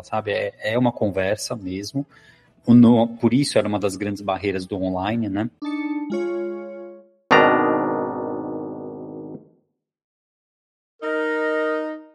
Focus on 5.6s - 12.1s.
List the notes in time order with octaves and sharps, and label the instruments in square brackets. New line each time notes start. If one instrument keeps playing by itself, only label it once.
[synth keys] D4 D#4 A5 C#7
G#3 F4 C#5
[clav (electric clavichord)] G#1 B2 D#3 D4 A#5
[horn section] D#4 [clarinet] A#4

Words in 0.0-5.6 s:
sabe? É, é uma conversa mesmo. No- por isso era uma das grandes barreiras do online, né?